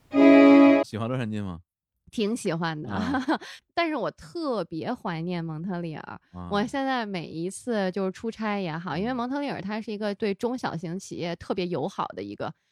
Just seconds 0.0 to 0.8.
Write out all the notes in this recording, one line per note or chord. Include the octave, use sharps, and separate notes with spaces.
C#4 E4 G#4 D#5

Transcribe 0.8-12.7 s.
喜欢洛杉矶吗？挺喜欢的。啊但是我特别怀念蒙特利尔。啊我现在每一次就是出差也好，因为蒙特利尔它是一个对中小型企业特别友好的一个